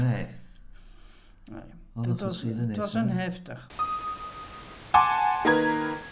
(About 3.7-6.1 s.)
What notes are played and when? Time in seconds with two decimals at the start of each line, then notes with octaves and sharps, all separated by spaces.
3.79 D#6
4.94 F#5 G#5 A5 C6 D6
5.45 D#3 A#3 B4 A#5 G#6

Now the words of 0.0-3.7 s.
nee. Nee. Wat het een was, het was een heftig.